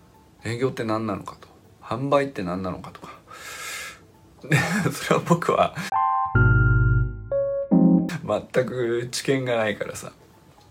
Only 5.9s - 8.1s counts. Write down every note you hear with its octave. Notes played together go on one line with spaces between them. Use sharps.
G5 A5 C6
G#1 G#2 B2 F6
C#5
F3 F#3 G#3 C4 D#4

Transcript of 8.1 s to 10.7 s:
全く知見がないからさ。